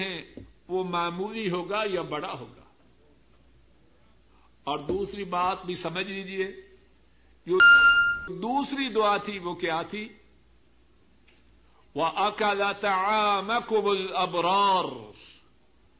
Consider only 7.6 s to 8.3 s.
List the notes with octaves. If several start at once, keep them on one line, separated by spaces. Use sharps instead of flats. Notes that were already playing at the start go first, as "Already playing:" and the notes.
Already playing: F6